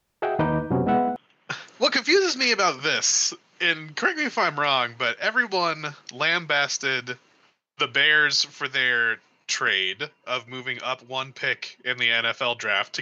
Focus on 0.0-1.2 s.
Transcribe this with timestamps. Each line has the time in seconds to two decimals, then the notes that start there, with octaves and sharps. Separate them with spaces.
0.22 F#4 G#4 D#5 E5 F#5 G5
0.39 D#2 D#4 B4 D#5 D6 G6
0.70 F2 C3 F#3 B3 C#4
0.86 G#3 B3 E4 E5 F#5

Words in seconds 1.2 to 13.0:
What confuses me about this, and correct me if I'm wrong, but everyone lambasted the Bears for their trade of moving up one pick in the NFL draft to